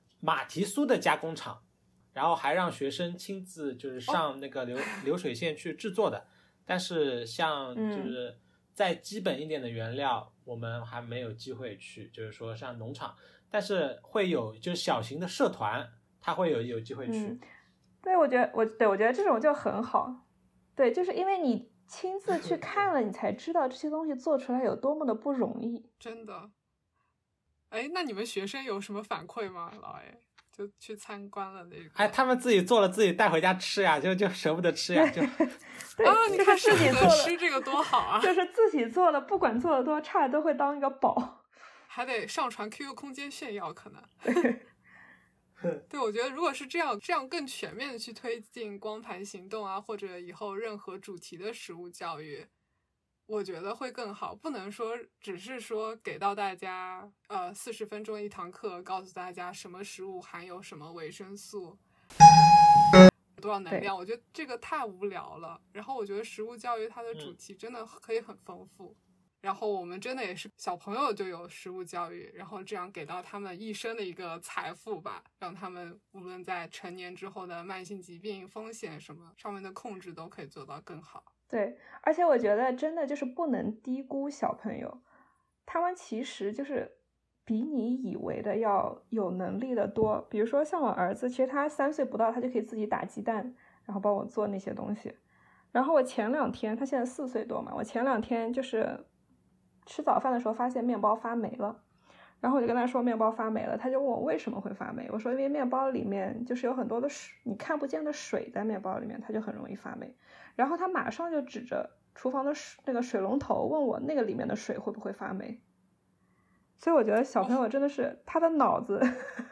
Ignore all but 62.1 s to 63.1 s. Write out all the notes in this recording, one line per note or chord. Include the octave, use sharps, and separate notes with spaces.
G#5
F#3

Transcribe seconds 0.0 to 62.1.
马蹄酥的加工厂，然后还让学生亲自就是上那个流 流水线去制作的，但是像就是再基本一点的原料，我们还没有机会去，就是说像农场。但是会有就是小型的社团，他会有有机会去。对，我觉得我对我觉得这种就很好。对，就是因为你亲自去 看了，你才知道这些东西做出来有多么的不容易。真的。哎，那你们学生有什么反馈吗？老 A 就去参观了那个。哎，他们自己做了，自己带回家吃呀，就就舍不得吃呀，就。对，你看自己做吃这个多好啊！就是自己做的，不管做的多差，都会当一个宝。还得上传 QQ 空间炫耀，可能。对，我觉得如果是这样，这样更全面的去推进光盘行动啊，或者以后任何主题的食物教育，我觉得会更好，不能说只是说给到大家呃四十分钟一堂课，告诉大家什么食物含有什么维生素，